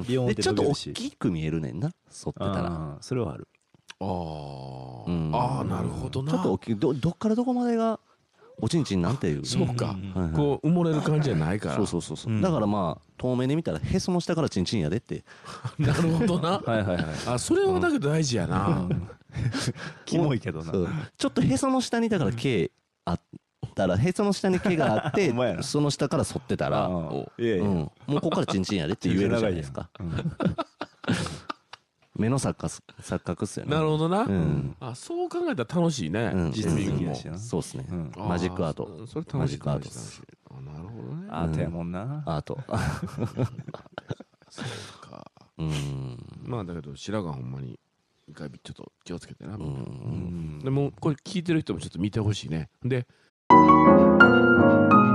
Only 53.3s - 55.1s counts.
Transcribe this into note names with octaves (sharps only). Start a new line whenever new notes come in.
D#2 D#3 F#3 B5
C#6
F2 F3 G#3 C#4
A#2 F3 B3 F6
G#2 D#3 A#3 C#4
B2 G#3 D#6